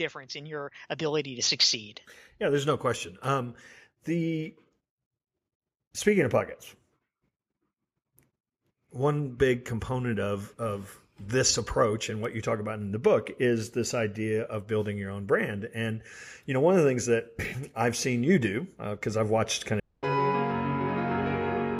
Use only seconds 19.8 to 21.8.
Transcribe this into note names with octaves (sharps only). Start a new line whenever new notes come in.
C#3 G#4 B4
F#3
A#3
F#2
C#3
F#3
D#4
A#3 F4
F#2 F#4
G#4
C#3 F#4 A#4
F#3
F4 G#4
A#3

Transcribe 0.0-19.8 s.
difference in your ability to succeed. Yeah there's no question. Um, the speaking of pockets one big component of of this approach and what you talk about in the book is this idea of building your own brand. And you know one of the things that i've seen you do because uh, i've watched kind